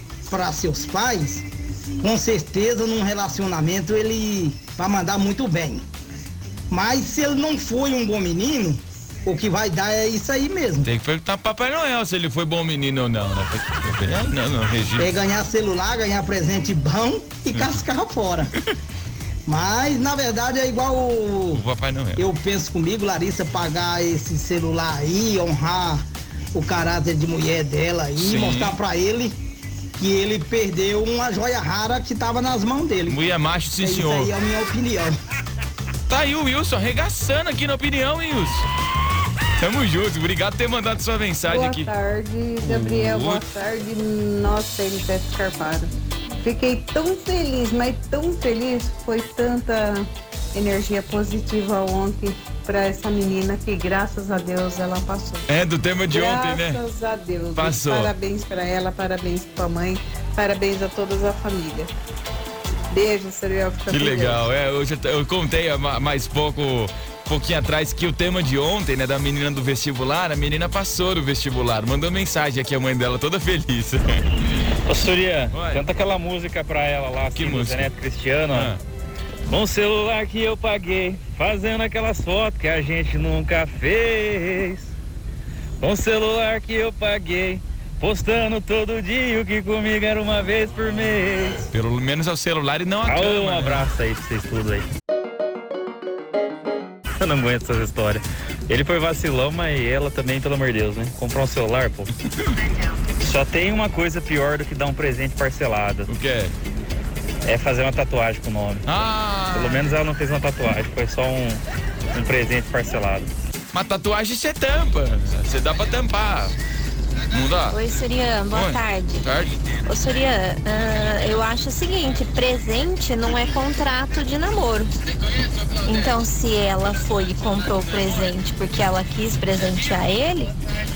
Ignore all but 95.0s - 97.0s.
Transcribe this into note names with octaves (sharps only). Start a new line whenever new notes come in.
F#4 D#5
A#3
F#4 D#5
A#3
F#4 C#5
A#3
F#4 C#5
D#3
A#3 C#4 G#4 D#5
D#3
A#3 C#4 G#4 D#5
F#3